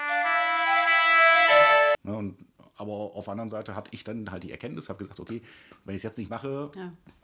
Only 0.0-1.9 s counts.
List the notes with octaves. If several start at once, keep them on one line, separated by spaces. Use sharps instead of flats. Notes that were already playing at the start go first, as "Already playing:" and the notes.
Already playing: D4
F5
E4
F5
G5
F5
E4
E5
F5
A4 D5